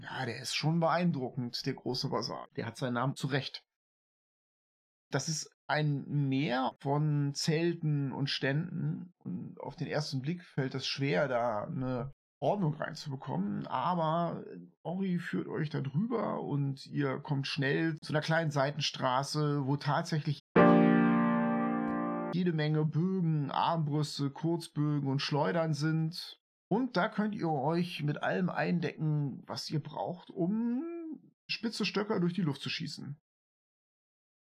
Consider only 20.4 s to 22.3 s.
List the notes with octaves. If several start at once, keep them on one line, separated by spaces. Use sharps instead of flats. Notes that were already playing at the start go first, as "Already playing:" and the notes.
D3 F3 A#3 D4 G4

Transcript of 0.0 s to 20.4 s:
Ja, der ist schon beeindruckend, der große Bazar. Der hat seinen Namen zurecht. Das ist ein Meer von Zelten und Ständen. Und auf den ersten Blick fällt es schwer, da eine Ordnung reinzubekommen. Aber Ori führt euch da drüber und ihr kommt schnell zu einer kleinen Seitenstraße, wo tatsächlich